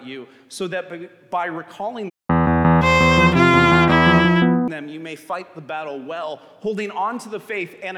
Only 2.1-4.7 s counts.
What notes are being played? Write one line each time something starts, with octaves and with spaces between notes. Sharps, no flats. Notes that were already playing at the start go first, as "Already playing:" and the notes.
E2
E2
E2
E2 C5
E2
F3
C3 F4
E2
E2
E2 E4
F3
F3
B3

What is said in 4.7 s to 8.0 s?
them you may fight the battle well, holding on to the faith and